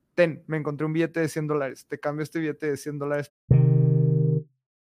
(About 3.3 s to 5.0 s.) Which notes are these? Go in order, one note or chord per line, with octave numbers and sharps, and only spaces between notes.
C3 D#3